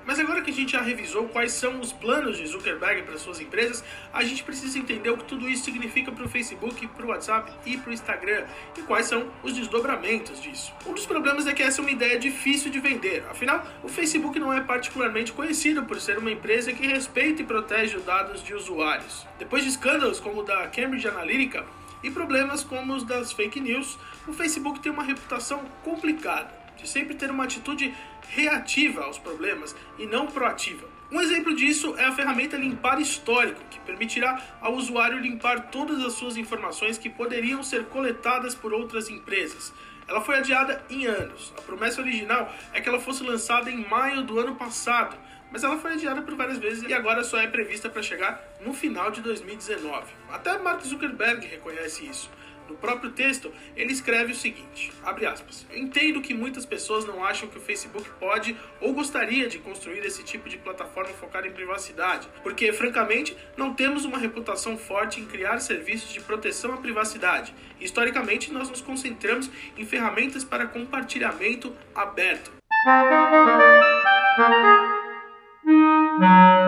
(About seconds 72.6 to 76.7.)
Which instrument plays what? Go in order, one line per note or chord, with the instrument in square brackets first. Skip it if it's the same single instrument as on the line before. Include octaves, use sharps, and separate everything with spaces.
[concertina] A5
C4
D#4
D#4
A#3
D5
E6
G5
G5
A#3
A#5
G#4
[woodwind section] D#4
F#3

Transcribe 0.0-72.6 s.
Mas agora que a gente já revisou quais são os planos de Zuckerberg para suas empresas, a gente precisa entender o que tudo isso significa para o Facebook, para o WhatsApp e para o Instagram, e quais são os desdobramentos disso. Um dos problemas é que essa é uma ideia difícil de vender, afinal, o Facebook não é particularmente conhecido por ser uma empresa que respeita e protege os dados de usuários. Depois de escândalos como o da Cambridge Analytica e problemas como os das fake news, o Facebook tem uma reputação complicada. de sempre ter uma atitude reativa aos problemas e não proativa. Um exemplo disso é a ferramenta Limpar Histórico, que permitirá ao usuário limpar todas as suas informações que poderiam ser coletadas por outras empresas. Ela foi adiada em anos. A promessa original é que ela fosse lançada em maio do ano passado, mas ela foi adiada por várias vezes e agora só é prevista para chegar no final de 2019. Até Mark Zuckerberg reconhece isso. No próprio texto, ele escreve o seguinte: aspas. Entendo que muitas pessoas não acham que o Facebook pode ou gostaria de construir esse tipo de plataforma focada em privacidade, porque, francamente, não temos uma reputação forte em criar serviços de proteção à privacidade. Historicamente, nós nos concentramos em ferramentas para compartilhamento aberto.